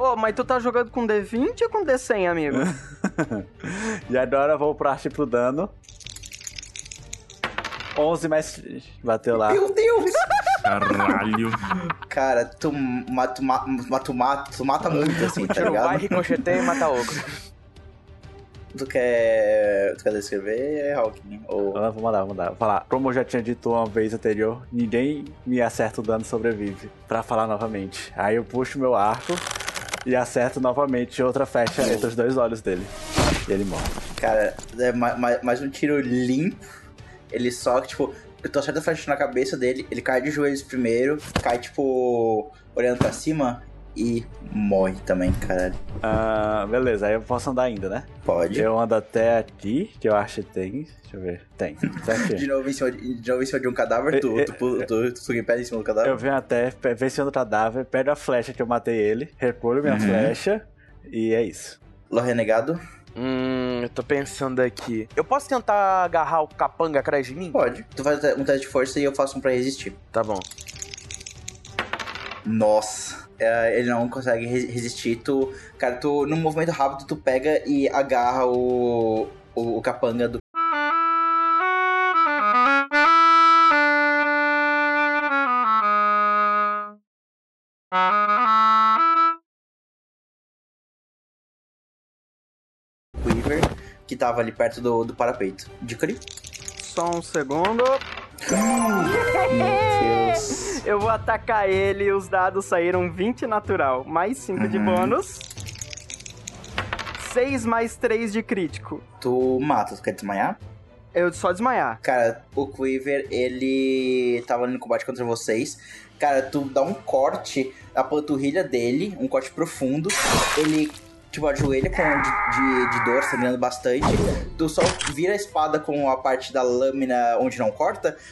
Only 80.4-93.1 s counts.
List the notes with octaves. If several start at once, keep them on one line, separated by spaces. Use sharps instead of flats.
E4
D4
E4
F#4
E4
D4
G#3
B3
C#4
D4
E4
D4
D4
D4
C#4
B3
A3
G#3
F#3
G#3
G#3
B3
A3
E4
E4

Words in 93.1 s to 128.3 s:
Quiver, que tava ali perto do, do parapeito. Dicori? Só um segundo. Deus. Eu vou atacar ele e os dados saíram 20 natural, mais 5 de Uhum. bônus. 6 mais 3 de crítico. Tu mata, tu quer desmaiar? Eu só desmaiar. Cara, o Quiver, ele tava ali no combate contra vocês. Cara, tu dá um corte na panturrilha dele, um corte profundo. Ele, tipo, ajoelha com de, de, de dor, sangrando bastante. Tu só vira a espada com a parte da lâmina onde não corta